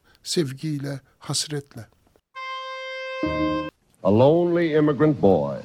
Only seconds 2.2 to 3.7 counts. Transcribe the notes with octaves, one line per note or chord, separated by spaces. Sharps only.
C5
D#2 D#4